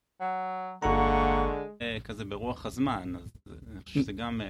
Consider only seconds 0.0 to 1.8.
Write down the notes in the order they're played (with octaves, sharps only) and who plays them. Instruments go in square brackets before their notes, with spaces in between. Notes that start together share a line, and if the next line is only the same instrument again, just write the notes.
[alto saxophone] F#3
[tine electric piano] G1 A4 A#5 [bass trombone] D3 [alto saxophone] G#3 [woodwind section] A#3 F#5 C#6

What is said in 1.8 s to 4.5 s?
כזה ברוח הזמן, אז אני חושב שזה גם...